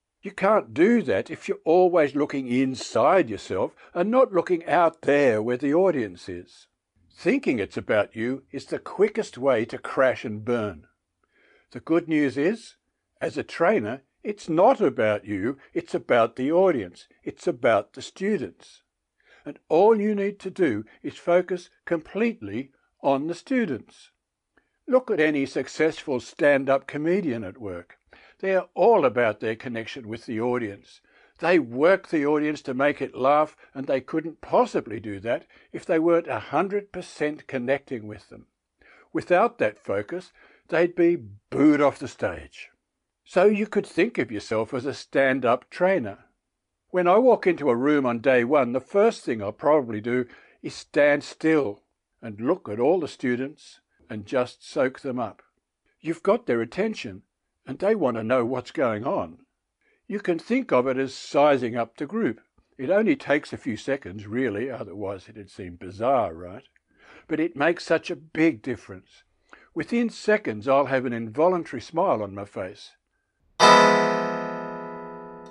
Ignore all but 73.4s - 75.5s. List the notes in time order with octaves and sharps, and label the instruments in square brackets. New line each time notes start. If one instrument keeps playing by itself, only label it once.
[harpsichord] E3 F3 G#3 B3 E4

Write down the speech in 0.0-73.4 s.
You can't do that if you're always looking inside yourself and not looking out there where the audience is. Thinking it's about you is the quickest way to crash and burn. The good news is, as a trainer, it's not about you, it's about the audience, it's about the students. And all you need to do is focus completely on the students. Look at any successful stand up comedian at work. They're all about their connection with the audience. They work the audience to make it laugh, and they couldn't possibly do that if they weren't a hundred percent connecting with them. Without that focus, they'd be booed off the stage. So you could think of yourself as a stand up trainer. When I walk into a room on day one, the first thing I'll probably do is stand still and look at all the students and just soak them up. You've got their attention, and they want to know what's going on. You can think of it as sizing up the group. It only takes a few seconds, really, otherwise it'd seem bizarre, right? But it makes such a big difference. Within seconds, I'll have an involuntary smile on my face.